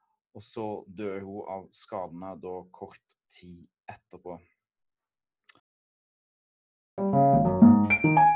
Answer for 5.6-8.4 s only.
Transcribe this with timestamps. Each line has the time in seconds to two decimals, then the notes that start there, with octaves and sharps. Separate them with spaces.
6.98 G3
7.13 C#3
7.33 G#1
7.45 F#2
7.62 G#2
7.90 D7
8.04 D#3
8.17 G#5